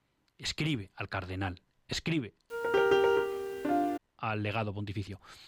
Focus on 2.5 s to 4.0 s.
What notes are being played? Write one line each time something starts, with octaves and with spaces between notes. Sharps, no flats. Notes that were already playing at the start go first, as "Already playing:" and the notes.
Already playing: A#4
A#4
G4
A#4
G4
A#4
G4
D4
F4